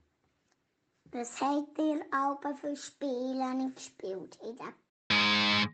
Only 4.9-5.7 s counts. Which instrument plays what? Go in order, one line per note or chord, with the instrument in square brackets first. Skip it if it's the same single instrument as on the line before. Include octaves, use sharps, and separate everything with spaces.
[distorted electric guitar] G#2 G#3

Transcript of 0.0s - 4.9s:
Was habt ihr aber für Spiele gespielt in der